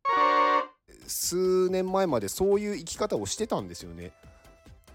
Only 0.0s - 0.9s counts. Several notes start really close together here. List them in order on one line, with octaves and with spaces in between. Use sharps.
C#5 A#4 F#4 D4 C5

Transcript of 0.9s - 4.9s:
数年前までそういう生き方をしてたんですよね。